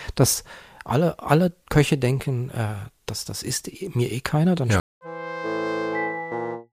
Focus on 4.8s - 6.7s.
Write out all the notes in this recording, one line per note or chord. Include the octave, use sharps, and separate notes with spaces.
E3 C5
A2
G#5 B6
A#2